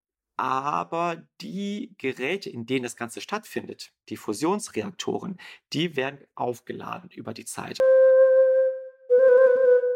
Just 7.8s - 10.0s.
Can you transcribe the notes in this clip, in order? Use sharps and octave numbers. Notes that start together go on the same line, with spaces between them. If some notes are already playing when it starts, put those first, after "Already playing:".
Already playing: C5
B4
C5
B4
C5
B4
C5
B4